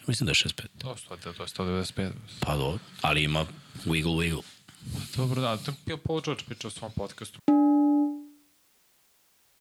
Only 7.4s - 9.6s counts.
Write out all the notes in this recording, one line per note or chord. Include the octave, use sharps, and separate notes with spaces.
D4